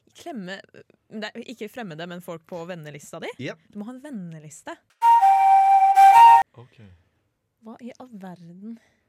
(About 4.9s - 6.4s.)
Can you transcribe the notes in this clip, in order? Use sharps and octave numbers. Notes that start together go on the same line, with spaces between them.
A#5
G5
G5
A#5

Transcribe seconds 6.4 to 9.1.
Ok. Hva i all verden?